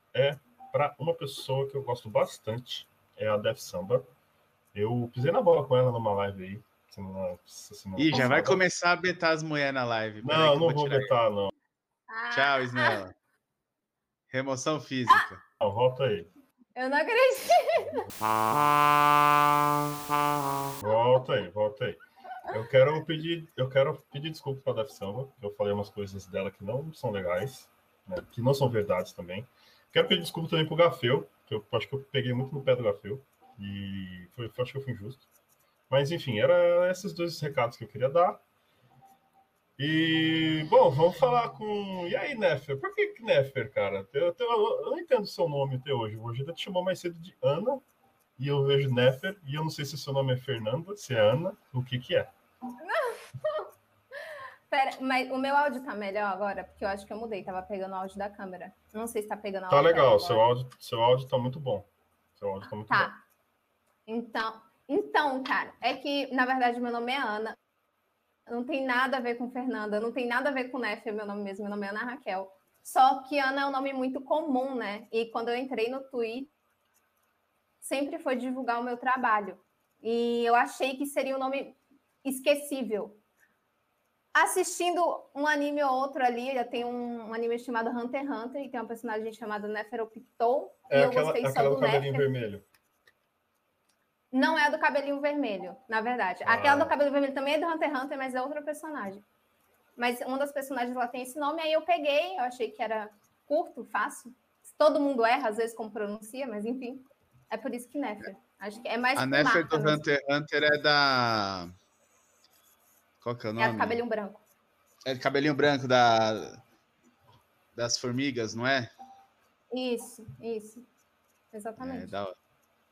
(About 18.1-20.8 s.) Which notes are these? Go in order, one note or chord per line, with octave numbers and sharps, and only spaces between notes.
A2
D3
D3
C#3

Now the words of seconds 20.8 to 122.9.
Volta aí, volta aí. Eu quero pedir, eu quero pedir desculpa para a Def Samba, que eu falei umas coisas dela que não são legais, né, que não são verdades também. Quero pedir desculpa também pro Gafeu, que eu acho que eu peguei muito no pé do Gafeu, e foi, acho que eu fui injusto. Mas enfim, eram esses dois recados que eu queria dar. E, bom, vamos falar com. E aí, Nefer? Por que Nefer, cara? Eu, eu, eu não entendo o seu nome até hoje. O Rogida te chamou mais cedo de Ana, e eu vejo Nefer, e eu não sei se o seu nome é Fernanda, se é Ana, o que que é. Pera, mas o meu áudio tá melhor agora, porque eu acho que eu mudei, tava pegando o áudio da câmera. Não sei se tá pegando Tá áudio legal, dela seu áudio, seu áudio tá muito bom. Seu áudio tá muito bom. Tá. Então, então, cara, é que, na verdade, meu nome é Ana. Não tem nada a ver com Fernanda, não tem nada a ver com Nef, é meu nome mesmo, meu nome é Ana Raquel. Só que Ana é um nome muito comum, né? E quando eu entrei no Twitter, sempre foi divulgar o meu trabalho. E eu achei que seria um nome esquecível. Assistindo um anime ou outro ali, já tem um, um anime chamado Hunter x Hunter, e tem uma personagem chamada Neferopictou, É e eu aquela, gostei só do Nefer. vermelho. Não é a do cabelinho vermelho, na verdade. Ah. Aquela do cabelo vermelho também é do Hunter x Hunter, mas é outra personagem. Mas uma das personagens lá tem esse nome, aí eu peguei, eu achei que era curto, fácil. Todo mundo erra, às vezes, como pronuncia, mas enfim. É por isso que Nefer. Acho que é mais A Nefer do mesmo. Hunter x Hunter é da. Qual que é o É nome? a do cabelinho branco. É do cabelinho branco da... das formigas, não é? Isso, isso. É, Exatamente. da hora.